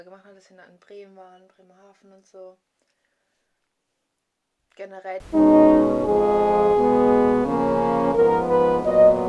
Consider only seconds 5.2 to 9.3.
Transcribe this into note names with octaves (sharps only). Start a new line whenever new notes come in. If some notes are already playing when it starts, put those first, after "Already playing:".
B2 G#3 C#4 D#4
F2 F3 G#3 G#4
B2 G#3 B3
C#3 F3 A#3 C#4
G#2 F3 B3 A#4
B4
A#2 F#3 B3 D#5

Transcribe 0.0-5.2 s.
gemacht habe, dass wir in Bremen waren, Bremerhaven und so. Generell,